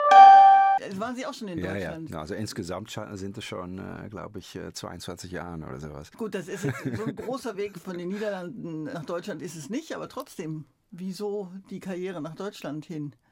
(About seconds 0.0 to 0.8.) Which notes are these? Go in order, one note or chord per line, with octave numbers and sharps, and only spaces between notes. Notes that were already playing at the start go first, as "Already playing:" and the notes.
Already playing: D5
G5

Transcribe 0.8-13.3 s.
Äh, waren Sie auch schon in Deutschland? Ja. Also insgesamt sind es schon, äh, glaube ich, 22 Jahre oder sowas. Gut, das ist so ein großer Weg von den Niederlanden nach Deutschland ist es nicht, aber trotzdem, wieso die Karriere nach Deutschland hin?